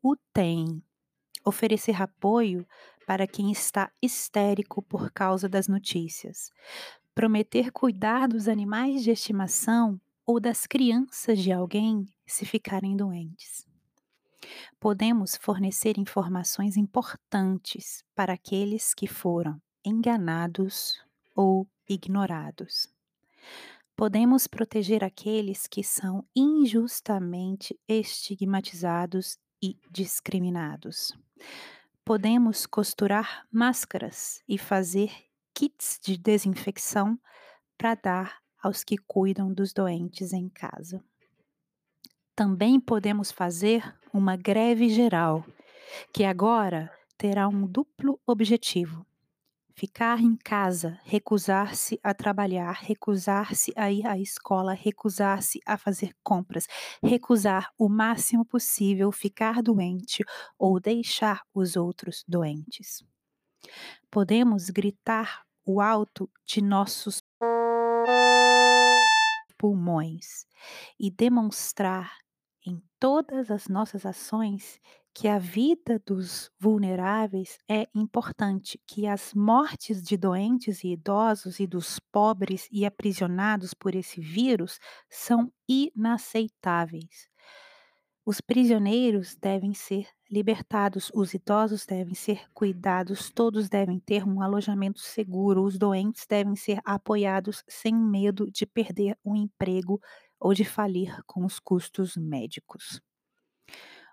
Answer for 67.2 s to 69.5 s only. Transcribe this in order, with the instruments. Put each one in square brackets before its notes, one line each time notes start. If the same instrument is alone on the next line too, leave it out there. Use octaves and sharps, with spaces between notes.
[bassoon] A#3
[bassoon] B3 [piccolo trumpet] A5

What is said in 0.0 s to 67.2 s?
o têm, oferecer apoio para quem está histérico por causa das notícias, prometer cuidar dos animais de estimação ou das crianças de alguém se ficarem doentes. Podemos fornecer informações importantes para aqueles que foram enganados ou ignorados. Podemos proteger aqueles que são injustamente estigmatizados e discriminados. Podemos costurar máscaras e fazer kits de desinfecção para dar aos que cuidam dos doentes em casa. Também podemos fazer uma greve geral, que agora terá um duplo objetivo: ficar em casa, recusar-se a trabalhar, recusar-se a ir à escola, recusar-se a fazer compras, recusar o máximo possível ficar doente ou deixar os outros doentes. Podemos gritar o alto de nossos